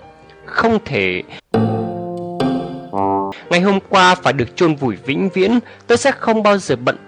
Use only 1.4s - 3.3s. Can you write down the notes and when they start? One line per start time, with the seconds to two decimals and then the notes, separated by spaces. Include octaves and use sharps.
1.54 A1 F3
2.40 C3
2.93 G2